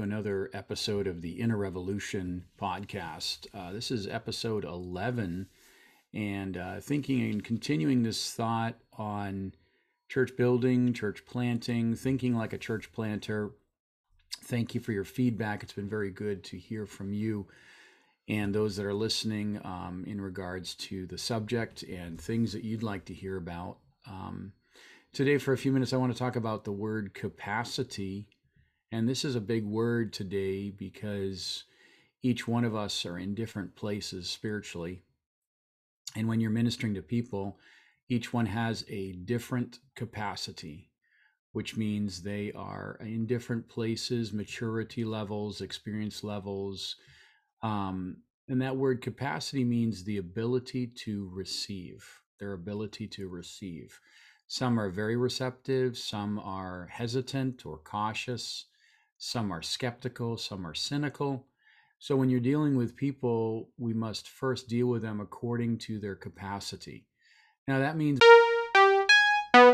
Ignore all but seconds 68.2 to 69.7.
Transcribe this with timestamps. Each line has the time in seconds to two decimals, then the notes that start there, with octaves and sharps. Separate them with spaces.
68.21 A#4
68.75 G4
69.09 G#5
69.54 B3